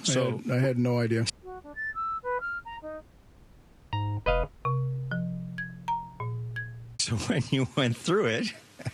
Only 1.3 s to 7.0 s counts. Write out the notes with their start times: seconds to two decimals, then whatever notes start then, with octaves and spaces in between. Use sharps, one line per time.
1.43 F#4
1.63 D4
1.75 A6
1.94 E6
2.23 B4
2.40 F6
2.65 A#5
2.82 D#4
3.93 G#2 A#5
4.26 F1 B4 D#5 F5
4.65 C3
5.11 F3
5.58 G#6
5.88 A#5
6.20 A#2
6.56 G#6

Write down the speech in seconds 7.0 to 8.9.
So when you went through it,